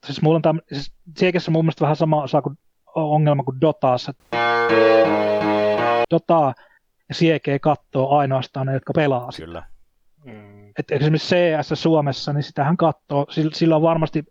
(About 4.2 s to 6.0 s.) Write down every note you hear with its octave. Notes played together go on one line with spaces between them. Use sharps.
A#2
A2
G#2
G#2
A#2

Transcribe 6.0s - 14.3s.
Dota ja Siege katsoo ainoastaan ne, jotka pelaa Kyllä. Mm. Et esimerkiksi CS Suomessa, niin sitähän katsoo, sillä on varmasti